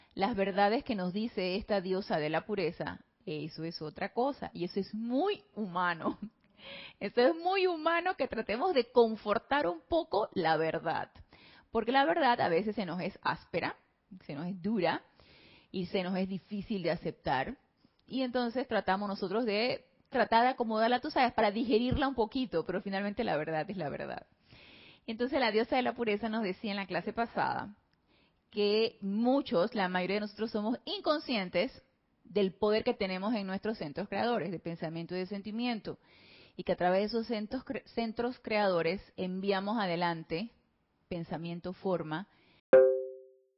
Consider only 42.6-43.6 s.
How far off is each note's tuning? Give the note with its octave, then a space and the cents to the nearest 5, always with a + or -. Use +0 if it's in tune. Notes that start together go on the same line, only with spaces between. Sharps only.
G4 -20 C5 +0